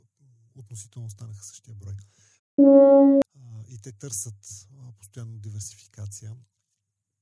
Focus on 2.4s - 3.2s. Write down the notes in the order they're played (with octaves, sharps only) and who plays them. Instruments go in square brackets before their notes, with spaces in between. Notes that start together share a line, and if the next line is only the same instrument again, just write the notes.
[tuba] C#4